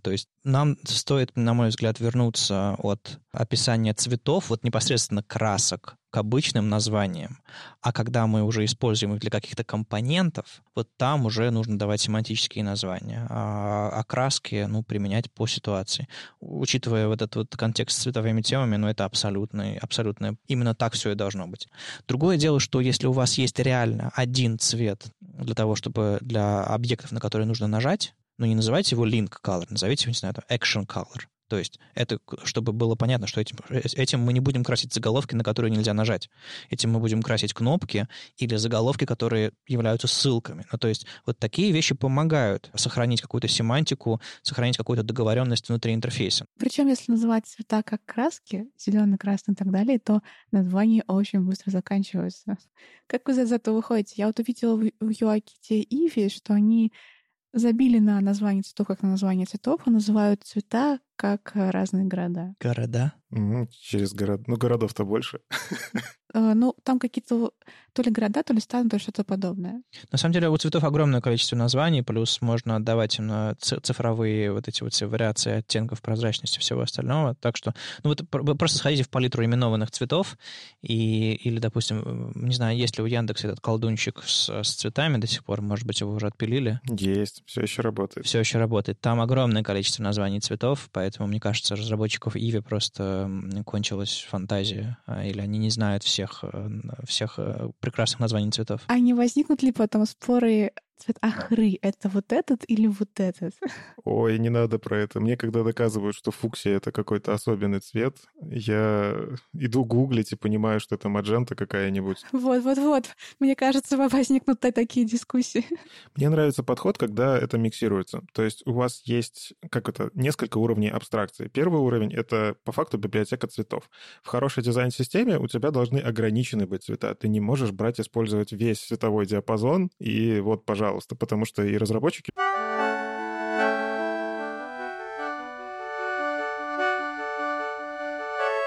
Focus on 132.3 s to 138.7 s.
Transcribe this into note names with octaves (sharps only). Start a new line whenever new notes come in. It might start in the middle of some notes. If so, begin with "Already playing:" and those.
G4 F#5
G5
A3 D5 F#5
C#4 F#5 A5
A3
E4
A3
C#4 E5 G5
A3
E4
A3
D4
B3
F#4
A4
D4 D5 F#5
B3
F#4
A4
F#4
D4
A4
D4
F#4 D5 F#5
D4
A4
D4
A4
D4
D4
A4
A4 C#5 E5